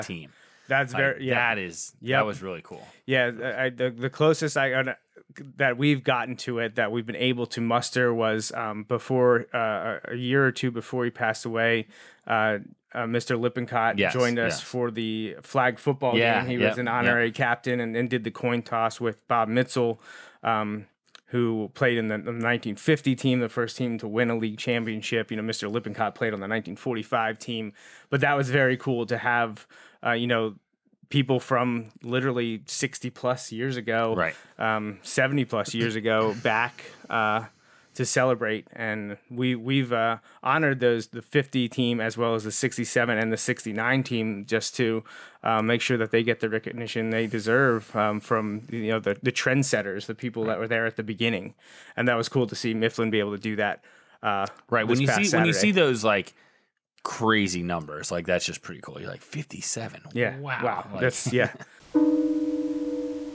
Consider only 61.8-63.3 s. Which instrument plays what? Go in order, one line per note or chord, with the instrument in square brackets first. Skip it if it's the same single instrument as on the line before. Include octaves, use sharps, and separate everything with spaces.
[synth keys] D4 D#4 B4